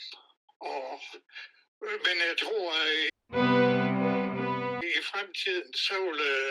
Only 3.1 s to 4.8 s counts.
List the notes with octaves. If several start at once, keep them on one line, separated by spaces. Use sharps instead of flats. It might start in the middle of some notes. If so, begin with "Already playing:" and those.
C3 G3 B3 B4
B3 B4
B3 B4